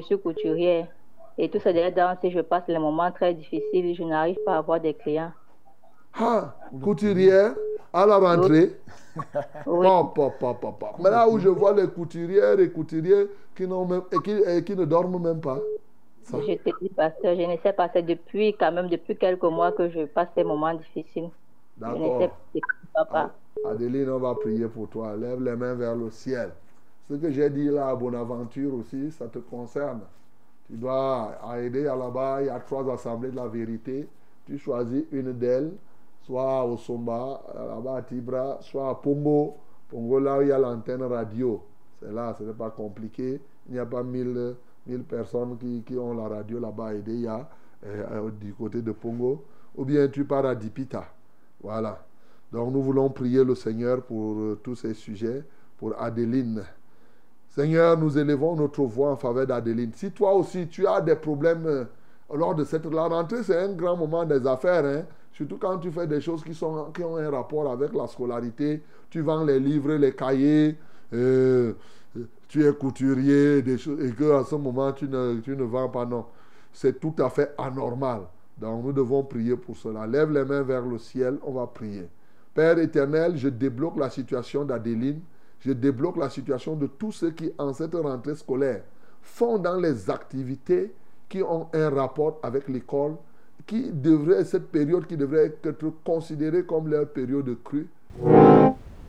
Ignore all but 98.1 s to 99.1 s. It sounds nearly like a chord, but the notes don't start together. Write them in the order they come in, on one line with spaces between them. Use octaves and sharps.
B2 D#3 D3 G#3 C4